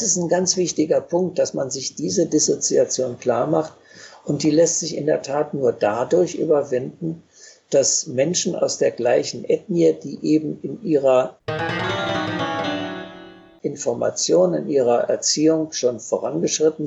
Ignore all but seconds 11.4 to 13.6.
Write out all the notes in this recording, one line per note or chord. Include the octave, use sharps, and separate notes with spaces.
D#3
E3
F3
F#3 F4
G3 E4
F4
G3 E4
F#3 D#4
F3
E3 C#4
G3
F#3 D4